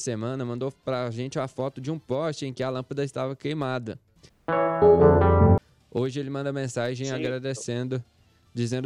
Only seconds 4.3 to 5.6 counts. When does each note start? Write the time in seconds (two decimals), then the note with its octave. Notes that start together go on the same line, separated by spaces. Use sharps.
4.48 E3 C#5
4.82 F2 G#4 D5
5.00 D2 D3 A4 D5
5.21 G3
5.40 G2 C3 A3